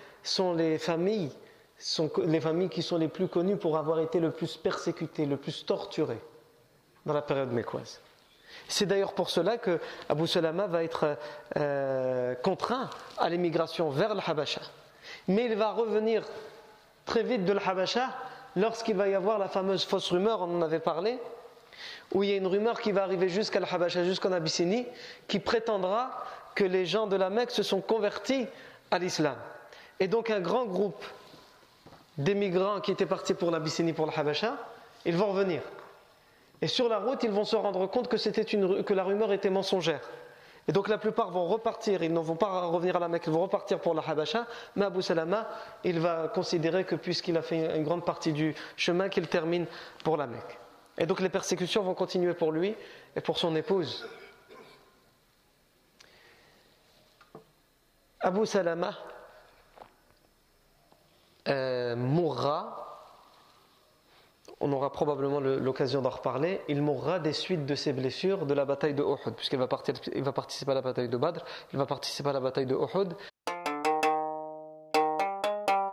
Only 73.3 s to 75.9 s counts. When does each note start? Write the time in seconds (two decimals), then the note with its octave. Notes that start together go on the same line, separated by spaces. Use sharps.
73.47 F3
73.66 D3
73.85 D#3
74.03 D#3
74.94 D#3
75.19 G3
75.44 G#3
75.68 G3